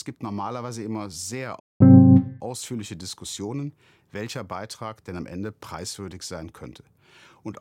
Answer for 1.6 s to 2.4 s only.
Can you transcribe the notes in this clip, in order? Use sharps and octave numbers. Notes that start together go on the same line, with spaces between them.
G#2 C3 F#3 C4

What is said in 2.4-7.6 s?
ausführliche Diskussionen, welcher Beitrag denn am Ende preiswürdig sein könnte. Und